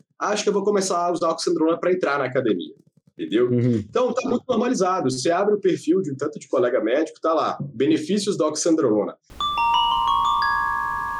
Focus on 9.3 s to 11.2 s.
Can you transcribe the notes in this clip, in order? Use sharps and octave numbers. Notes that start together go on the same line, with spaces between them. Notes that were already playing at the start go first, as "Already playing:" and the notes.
D6
A#5
B5
C6
C#6
D6
G#6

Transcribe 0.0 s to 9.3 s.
Acho que eu vou começar a usar oxandrolona para entrar na academia. Entendeu? Uhum. Então tá muito normalizado. Você abre o perfil de um tanto de colega médico, tá lá, benefícios da oxandrolona.